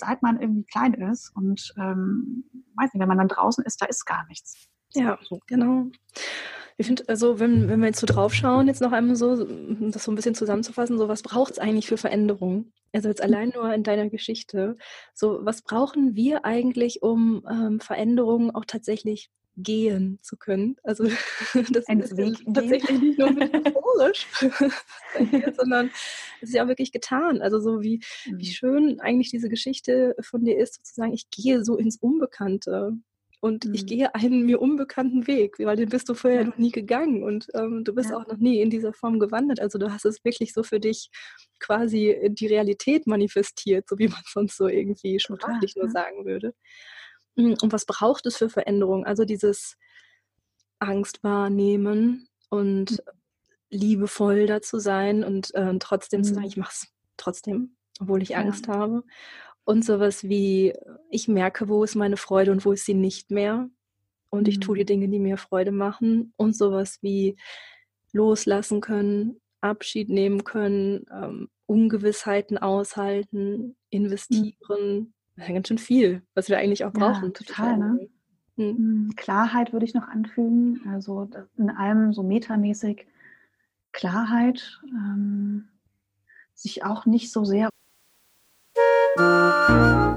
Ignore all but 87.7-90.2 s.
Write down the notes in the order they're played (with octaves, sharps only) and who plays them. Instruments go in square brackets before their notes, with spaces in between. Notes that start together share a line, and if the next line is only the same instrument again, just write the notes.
[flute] A#4 [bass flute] C#5
[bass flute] F3 [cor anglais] D4 [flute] F6
[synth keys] A#1 A#2 [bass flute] D#4
[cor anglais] G#4